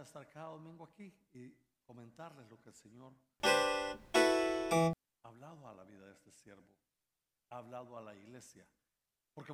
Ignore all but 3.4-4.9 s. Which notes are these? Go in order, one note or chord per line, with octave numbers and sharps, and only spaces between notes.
D4 G4 B4 C5
E4 F#4 A4 B4
E3 D6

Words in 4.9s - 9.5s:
ha hablado a la vida de este siervo, ha hablado a la iglesia. Porque